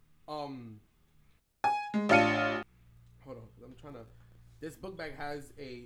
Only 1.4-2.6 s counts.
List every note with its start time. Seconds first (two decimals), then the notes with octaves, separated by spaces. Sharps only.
1.64 G#5
1.94 G#3
2.09 A1 D4 F4 F6 C#7 D#7